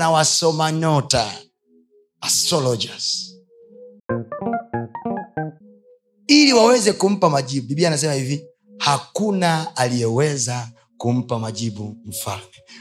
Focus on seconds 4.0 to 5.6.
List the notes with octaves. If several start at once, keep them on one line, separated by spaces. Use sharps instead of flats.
A#2 C5
D5
G3 A#3
F5
A#2 G#5
A#5
G3 A#3
G#5
D#3 G5